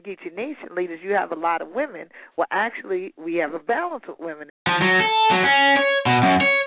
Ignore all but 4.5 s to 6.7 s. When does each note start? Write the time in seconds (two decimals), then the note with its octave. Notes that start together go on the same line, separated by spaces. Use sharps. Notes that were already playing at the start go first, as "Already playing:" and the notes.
4.67 F3
4.82 F#3
5.00 A4
5.31 F#3
5.44 C#4
5.77 C#5
6.06 B2
6.23 F#2
6.41 C#5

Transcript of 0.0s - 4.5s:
Geechee Nation leaders you have a lot of women? Well, actually, we have a balance of women